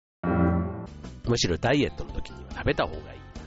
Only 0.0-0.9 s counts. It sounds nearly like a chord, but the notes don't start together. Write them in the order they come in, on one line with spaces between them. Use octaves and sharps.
F2 G3 A2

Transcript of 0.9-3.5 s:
むしろダイエットの時には食べた方がいい。